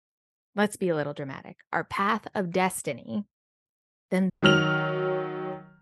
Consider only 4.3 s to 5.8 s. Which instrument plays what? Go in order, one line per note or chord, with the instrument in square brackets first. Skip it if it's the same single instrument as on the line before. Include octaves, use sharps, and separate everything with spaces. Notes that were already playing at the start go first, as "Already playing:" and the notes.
[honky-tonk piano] D#3 F#3 F6 F7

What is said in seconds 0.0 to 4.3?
let's be a little dramatic, our path of destiny, then